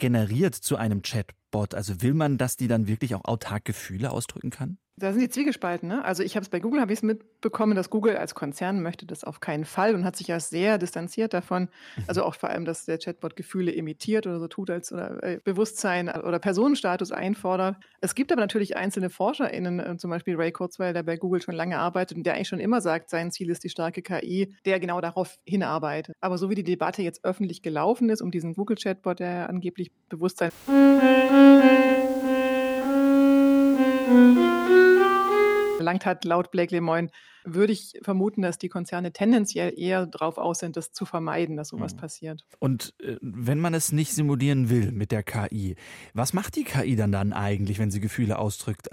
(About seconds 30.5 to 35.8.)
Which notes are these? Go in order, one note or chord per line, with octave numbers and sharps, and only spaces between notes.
C#4
C4
C#4
C4
C4
C#4
C4
B3
F4
F#4
G4
G#4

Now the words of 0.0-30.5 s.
generiert zu einem Chatbot? Also will man, dass die dann wirklich auch autark Gefühle ausdrücken kann? Da sind die Zwiegespalten. Ne? Also ich habe es bei Google, habe ich es mitbekommen, dass Google als Konzern möchte das auf keinen Fall und hat sich ja sehr distanziert davon. Mhm. Also auch vor allem, dass der Chatbot Gefühle imitiert oder so tut, als oder äh, Bewusstsein oder Personenstatus einfordert. Es gibt aber natürlich einzelne ForscherInnen, äh, zum Beispiel Ray Kurzweil, der bei Google schon lange arbeitet und der eigentlich schon immer sagt, sein Ziel ist die starke KI, der genau darauf hinarbeitet. Aber so wie die Debatte jetzt öffentlich gelaufen ist um diesen Google-Chatbot, der angeblich Bewusstsein